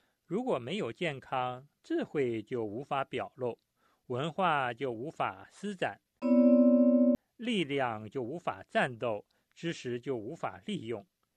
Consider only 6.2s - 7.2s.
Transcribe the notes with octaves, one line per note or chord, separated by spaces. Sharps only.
B3 C4 E4 C#5 D5